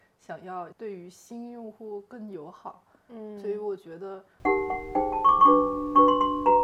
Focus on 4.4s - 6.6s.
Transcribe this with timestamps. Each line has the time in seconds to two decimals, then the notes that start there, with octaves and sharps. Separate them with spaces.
4.45 D#4 G4 A#4 F#5
4.70 F#5
4.95 D#4 G#4 C5 G5
5.12 A5
5.24 C#6
5.29 D6
5.41 C#6
5.45 D4 F#4 B4 D6
5.95 D4 F#4 B4 C#6
6.08 C6
6.21 C6
6.46 F#4 B4 A#5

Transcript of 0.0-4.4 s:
想要对于新用户更友好。嗯，所以我觉得